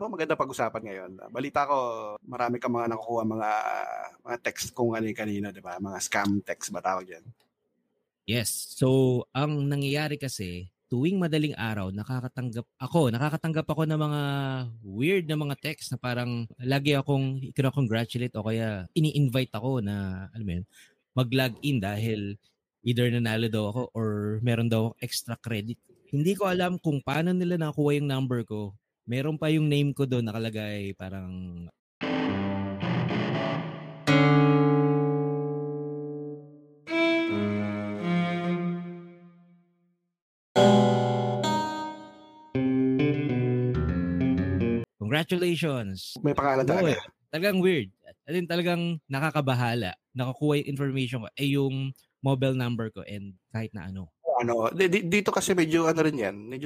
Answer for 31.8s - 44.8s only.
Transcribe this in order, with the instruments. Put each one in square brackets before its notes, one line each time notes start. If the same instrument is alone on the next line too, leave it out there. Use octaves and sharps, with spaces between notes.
[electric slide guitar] C4 D4 D#4 A4
G2
B2 E3 F3
A#2 D3 G#3 A3 F4
D#3 F#3 C#4 E5
[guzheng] D3 C#4
[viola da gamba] E4
G#2
F3
[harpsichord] B2 G3 G#3
D#4
[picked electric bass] C3
D3
D3
B2
D#2
F2
C3
F#2
A#2